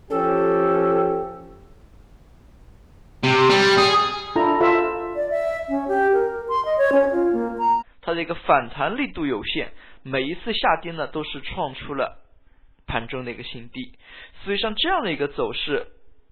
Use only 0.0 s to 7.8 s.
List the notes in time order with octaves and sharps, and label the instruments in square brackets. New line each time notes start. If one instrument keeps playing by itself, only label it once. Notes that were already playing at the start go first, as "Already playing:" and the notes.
[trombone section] F3 C#4 G4 [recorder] A4
[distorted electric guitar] C3
G3
G#4
[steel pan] D4 E4 F4 A4 A#5
F4 A4 C5 E5
[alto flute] D5
E5
C#4
G4
A#4
C6
D#5
C#5
C#4
F4
A#3
A#5